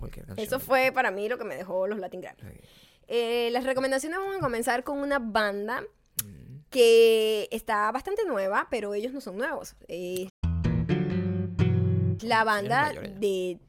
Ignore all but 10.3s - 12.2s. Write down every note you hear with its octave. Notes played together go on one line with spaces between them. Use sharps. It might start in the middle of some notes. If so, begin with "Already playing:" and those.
E2
D#1 G#1 A#2 E3
D3 F3 F#3
G2 F3 F#3
G2 B2 E3 F#3